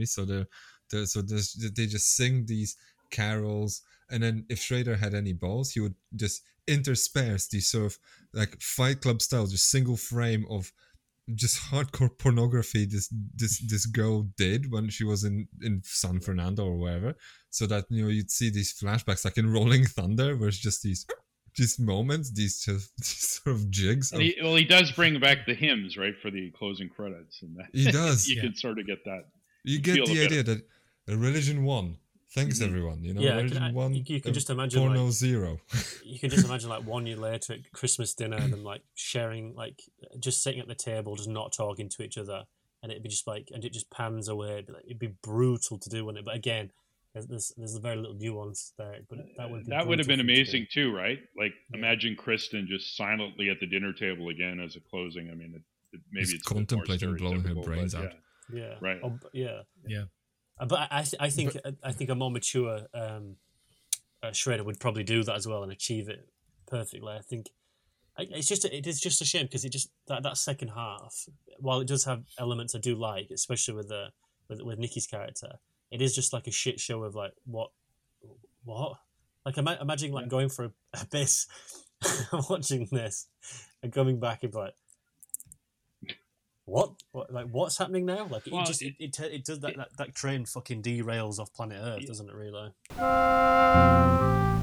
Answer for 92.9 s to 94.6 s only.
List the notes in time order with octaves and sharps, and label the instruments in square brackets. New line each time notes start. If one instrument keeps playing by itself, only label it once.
[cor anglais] C4 [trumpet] F5
[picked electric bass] F2 B2
[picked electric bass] A1 [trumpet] G4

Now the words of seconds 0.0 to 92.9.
So they're, they're so they just sing these carols and then if Schrader had any balls, he would just intersperse these sort of like Fight Club style, just single frame of just hardcore pornography this this this girl did when she was in in San Fernando or wherever, so that you know you'd see these flashbacks like in Rolling Thunder, where it's just these these moments, these, just, these sort of jigs. Of, he, well, he does bring back the hymns, right, for the closing credits, and that He does. you Yeah. can sort of get that. you get the idea that a religion won. Thanks everyone. You know, Yeah, I can- I- won. you- you can just imagine, porno like- zero. You can just imagine like one year later at Christmas dinner, and them like sharing, like just sitting at the table, just not talking to each other, and it'd be just like, and it just pans away. It'd be, like, it'd be brutal to do, wouldn't it? But again, there's there's, there's a very little nuance there, but that would be That would have been for it to amazing too, right? Like Yeah. imagine Kristen just silently at the dinner table again as a closing. I mean, it, it, maybe Just it's a bit more contemplating blowing her brains out. yeah. Yeah, Right. Oh, yeah, Yeah. Uh, But I, I, th- I think I think a more mature um, uh, Schrader would probably do that as well and achieve it perfectly. I think I- it's just it is just a shame because it just that, that second half, while it does have elements I do like, especially with the with, with Nikki's character, it is just like a shit show of like what what like ima- imagine like going for a, a bit, watching this and coming back and like. What? what? Like, what's happening now? Like, it Well, just it, it, it does that, that. That train fucking derails off planet Earth, doesn't it? Really?